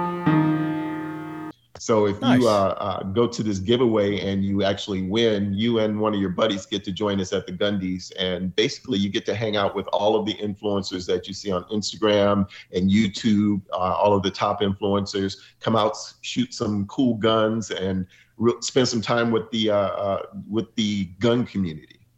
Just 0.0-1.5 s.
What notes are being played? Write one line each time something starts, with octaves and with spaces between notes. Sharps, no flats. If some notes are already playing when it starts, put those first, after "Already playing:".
Already playing: F3
D#3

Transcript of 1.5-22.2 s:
So if Nice. you uh, uh, go to this giveaway and you actually win, you and one of your buddies get to join us at the Gundies, and basically you get to hang out with all of the influencers that you see on Instagram and YouTube. Uh, all of the top influencers come out, shoot some cool guns, and re- spend some time with the uh, uh, with the gun community.